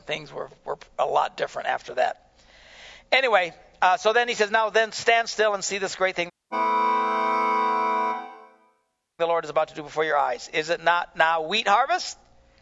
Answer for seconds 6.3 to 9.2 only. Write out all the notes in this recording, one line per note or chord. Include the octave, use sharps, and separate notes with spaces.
A3 B3 E4 C5 F#5 G5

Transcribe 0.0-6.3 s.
Things were, were a lot different after that. Anyway, uh, so then he says, Now then stand still and see this great thing